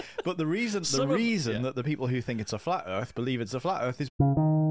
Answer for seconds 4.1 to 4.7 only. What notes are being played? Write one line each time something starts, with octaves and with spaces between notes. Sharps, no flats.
C#3
D#3